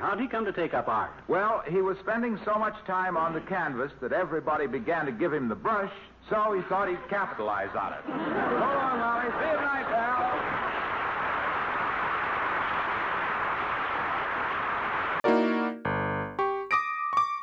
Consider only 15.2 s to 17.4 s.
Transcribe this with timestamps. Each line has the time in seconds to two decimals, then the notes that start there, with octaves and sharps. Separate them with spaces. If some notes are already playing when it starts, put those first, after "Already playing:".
15.24 A#3 D#4 E4 F#4 A#4 D5
15.85 G1
16.39 G4 C#6
16.71 D6 D#6 A#6 D7
17.13 C#6 D6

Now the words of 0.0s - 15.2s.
How'd he come to take up art? Well, he was spending so much time on the canvas that everybody began to give him the brush, so he thought he'd capitalize on it. so long, Molly. See you tonight, pal.